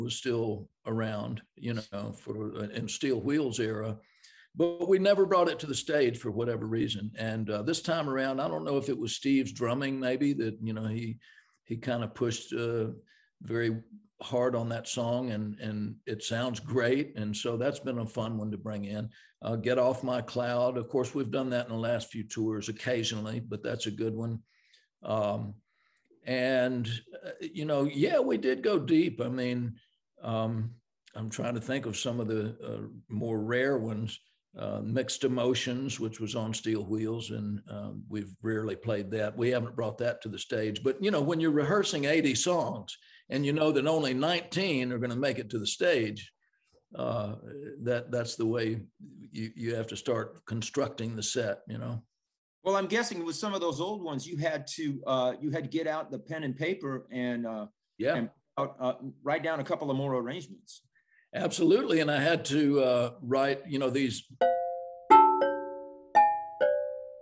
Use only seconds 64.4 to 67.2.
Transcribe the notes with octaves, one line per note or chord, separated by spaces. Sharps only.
C5 F5
D4 F#4 G4 A5 E6
C#5
E5 G#5
C5 D5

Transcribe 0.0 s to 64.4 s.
was still around, you know, for in Steel Wheels era but we never brought it to the stage for whatever reason. And uh, this time around, I don't know if it was Steve's drumming, maybe that you know he he kind of pushed uh, very hard on that song, and and it sounds great. And so that's been a fun one to bring in. Uh, Get off my cloud. Of course, we've done that in the last few tours occasionally, but that's a good one. Um, and uh, you know, yeah, we did go deep. I mean. Um, I'm trying to think of some of the uh, more rare ones uh, Mixed Emotions, which was on Steel Wheels, and um, we've rarely played that. We haven't brought that to the stage. But you know, when you're rehearsing 80 songs and you know that only 19 are going to make it to the stage, uh, that that's the way you you have to start constructing the set. You know. Well, I'm guessing with some of those old ones, you had to uh, you had to get out the pen and paper and uh, yeah, and, uh, write down a couple of more arrangements. Absolutely, and I had to uh, write, you know, these